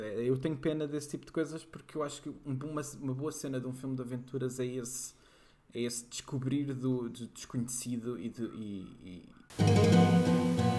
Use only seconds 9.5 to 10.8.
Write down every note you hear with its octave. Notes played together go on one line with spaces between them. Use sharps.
G#2 D#3 G#3
A#3
G#3
A#3
G#2 F3 B3
F2 F3
A#2 F3 B3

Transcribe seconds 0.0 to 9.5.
Eu tenho pena desse tipo de coisas porque eu acho que uma, uma boa cena de um filme de aventuras é esse, é esse descobrir do, do desconhecido e, de, e, e,